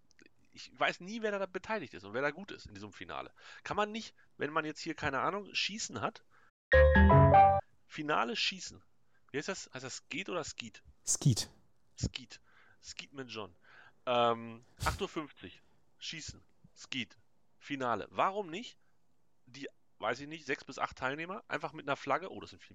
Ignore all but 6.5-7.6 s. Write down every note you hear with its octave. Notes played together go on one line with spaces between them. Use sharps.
D2 C5 G#6 A#6
D#2 G3 A5 G#6 A#6
F#2 C#3 G#4 E5 B5
D5 G5 D6